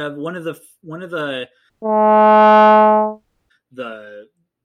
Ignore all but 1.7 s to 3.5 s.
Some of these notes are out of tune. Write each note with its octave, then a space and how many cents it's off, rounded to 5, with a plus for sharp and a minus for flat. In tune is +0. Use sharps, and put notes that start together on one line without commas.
A3 -45